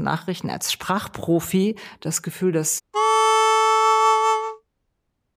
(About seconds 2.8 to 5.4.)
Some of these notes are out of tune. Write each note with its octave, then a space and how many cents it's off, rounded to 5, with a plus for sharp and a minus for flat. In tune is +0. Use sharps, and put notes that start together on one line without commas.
A4 +0 C#6 +40